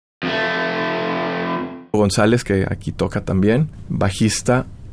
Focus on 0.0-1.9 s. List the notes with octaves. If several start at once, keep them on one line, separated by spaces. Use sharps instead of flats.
F2 A3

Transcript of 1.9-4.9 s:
González, que aquí toca también, bajista,